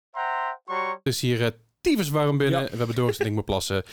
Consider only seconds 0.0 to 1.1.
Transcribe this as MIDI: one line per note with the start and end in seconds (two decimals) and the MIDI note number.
0.15 0.52 72
0.15 0.52 76
0.15 0.52 78
0.15 0.52 79
0.15 0.52 82
0.15 0.52 84
0.69 0.92 55
0.69 0.92 66
0.69 0.92 73
0.69 0.92 82
0.69 0.92 84
0.69 0.92 85